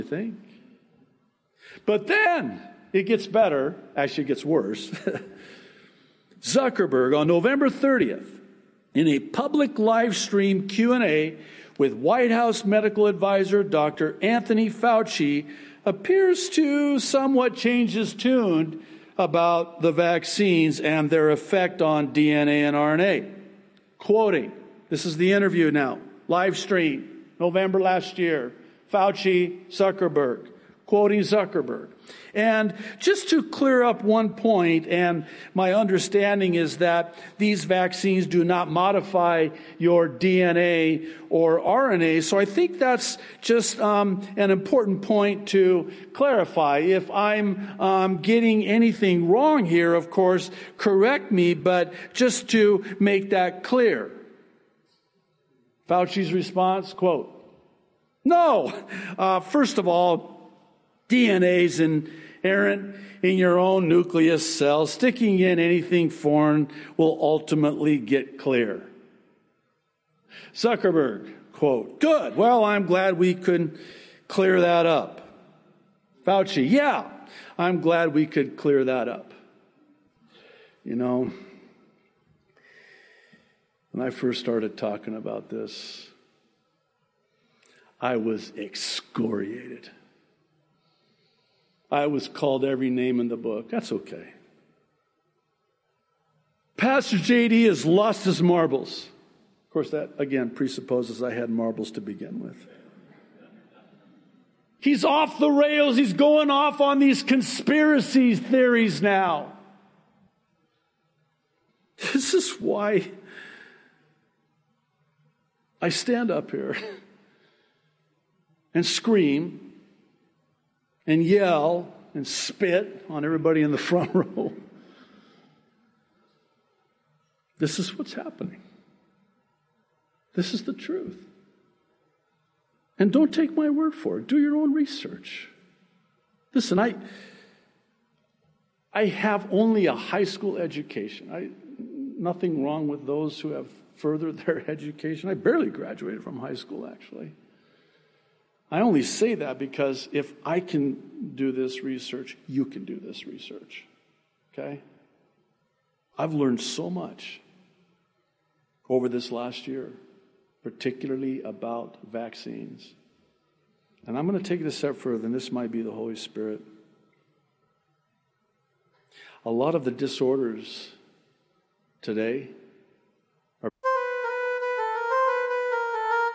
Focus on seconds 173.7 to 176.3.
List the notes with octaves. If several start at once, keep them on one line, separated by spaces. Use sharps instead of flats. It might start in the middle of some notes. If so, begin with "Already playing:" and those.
C5
B4
A#4
B4
B4
A4
A#4
C5
B4
B4
A#4
A4
A#4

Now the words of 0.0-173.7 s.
think? But then it gets better, actually, it gets worse. Zuckerberg on November 30th in a public live stream Q&A with White House medical advisor Dr. Anthony Fauci appears to somewhat change his tune about the vaccines and their effect on DNA and RNA. Quoting, this is the interview now, live stream, November last year, Fauci, Zuckerberg quoting Zuckerberg. And just to clear up one point, and my understanding is that these vaccines do not modify your DNA or RNA, so I think that's just um, an important point to clarify. If I'm um, getting anything wrong here, of course, correct me, but just to make that clear. Fauci's response, quote, no, uh, first of all, DNA's inherent in your own nucleus cell. Sticking in anything foreign will ultimately get clear. Zuckerberg, quote, good. Well, I'm glad we could clear that up. Fauci, yeah, I'm glad we could clear that up. You know, when I first started talking about this, I was excoriated. I was called every name in the book. That's okay. Pastor JD has lost his marbles. Of course, that again presupposes I had marbles to begin with. He's off the rails. He's going off on these conspiracy theories now. This is why I stand up here and scream and yell and spit on everybody in the front row. This is what's happening. This is the truth. And don't take my word for it. Do your own research. Listen, I, I have only a high school education. I, nothing wrong with those who have furthered their education. I barely graduated from high school, actually. I only say that because if I can do this research, you can do this research. Okay? I've learned so much over this last year, particularly about vaccines. And I'm going to take it a step further, and this might be the Holy Spirit. A lot of the disorders today are